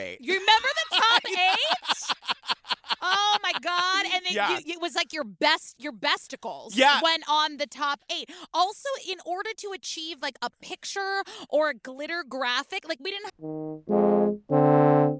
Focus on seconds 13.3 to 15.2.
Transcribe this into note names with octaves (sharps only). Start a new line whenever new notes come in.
D#3
F2 G#3
D3 C4